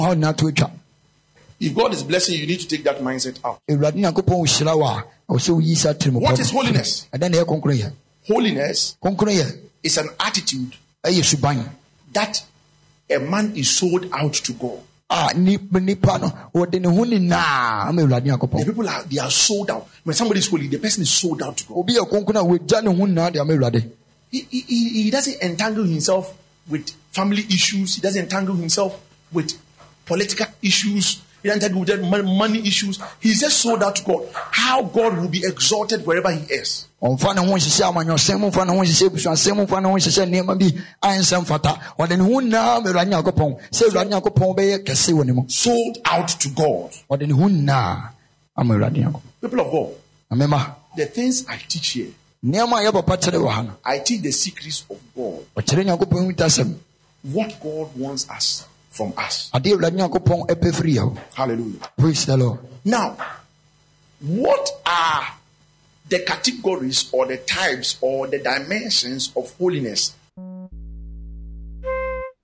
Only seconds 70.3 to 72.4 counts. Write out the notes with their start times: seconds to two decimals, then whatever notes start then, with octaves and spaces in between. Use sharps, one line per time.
70.37 F#3
70.71 A1
71.84 C5